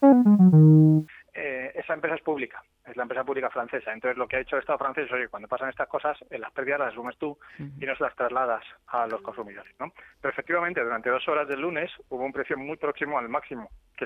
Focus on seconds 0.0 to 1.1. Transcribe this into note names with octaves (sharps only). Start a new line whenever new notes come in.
C#4
B3
G#3
F#3
D#3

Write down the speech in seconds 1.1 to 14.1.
eh, esa empresa es pública, es la empresa pública francesa. Entonces lo que ha hecho el Estado francés es, oye, cuando pasan estas cosas, las pérdidas las asumes tú y no se las trasladas a los consumidores. ¿no? Pero efectivamente, durante dos horas del lunes hubo un precio muy próximo al máximo, que